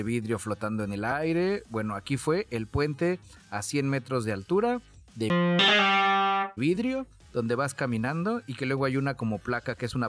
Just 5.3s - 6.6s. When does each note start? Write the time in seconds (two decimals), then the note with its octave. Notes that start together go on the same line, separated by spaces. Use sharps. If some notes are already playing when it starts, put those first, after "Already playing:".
Already playing: F3
5.59 G3
5.68 G#3
5.79 G3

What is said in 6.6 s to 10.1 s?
vidrio donde vas caminando y que luego hay una como placa que es una